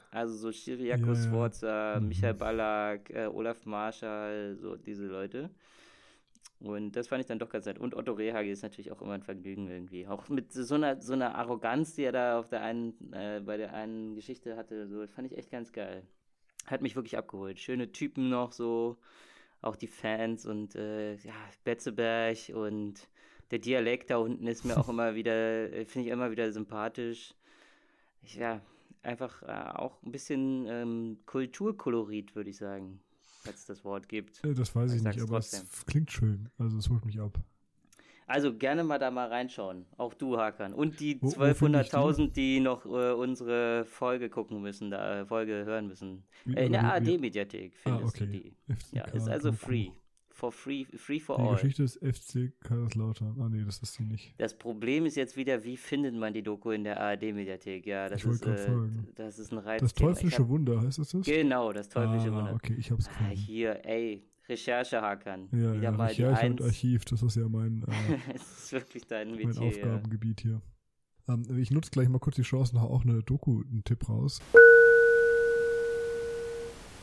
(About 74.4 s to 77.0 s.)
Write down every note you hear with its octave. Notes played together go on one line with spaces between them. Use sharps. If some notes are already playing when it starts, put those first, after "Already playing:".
A#4 F#6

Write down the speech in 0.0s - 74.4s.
Also so Chiriakos ja, Sforza, ja. Mhm. Michael Ballack, äh, Olaf Marschall, so diese Leute. Und das fand ich dann doch ganz nett. Und Otto Rehage ist natürlich auch immer ein Vergnügen irgendwie. Auch mit so einer, so einer Arroganz, die er da auf der einen, äh, bei der einen Geschichte hatte, so, fand ich echt ganz geil. Hat mich wirklich abgeholt. Schöne Typen noch, so, auch die Fans und, äh, ja, Betzeberg und der Dialekt da unten ist mir auch immer wieder, äh, finde ich immer wieder sympathisch. Ich, ja, einfach äh, auch ein bisschen ähm, Kulturkolorit, würde ich sagen falls es das Wort gibt. Äh, das weiß ich, ich nicht, aber trotzdem. es klingt schön. Also es holt mich ab. Also gerne mal da mal reinschauen. Auch du, Hakan. Und die 1200.000, die noch äh, unsere Folge gucken müssen, da Folge hören müssen. Äh, in der ARD-Mediathek findest ah, okay. du die. FCK ja, ist also free for free, free for die all. Die Geschichte ist FC Kaiserslautern. Ah nee, das ist sie nicht. Das Problem ist jetzt wieder, wie findet man die Doku in der ARD-Mediathek? Ja, das ich ist, äh, fragen. das ist ein Reiz. Das teuflische hab, Wunder heißt das? Genau, das teuflische ah, Wunder. okay, ich hab's gefunden. Ah, hier, ey, Recherchehackern. Ja, wieder ja, mal Recherche und Archiv, das ist ja mein, äh, das ist wirklich dein Metier, mein Aufgabengebiet ja. hier. Ähm, ich nutze gleich mal kurz die Chance, noch auch eine Doku, einen Tipp raus.